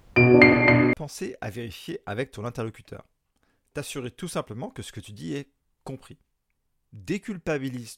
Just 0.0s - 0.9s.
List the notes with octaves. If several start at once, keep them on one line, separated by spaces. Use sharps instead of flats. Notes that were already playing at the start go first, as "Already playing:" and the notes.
B2 D7
D4
C7
D4
B2 C7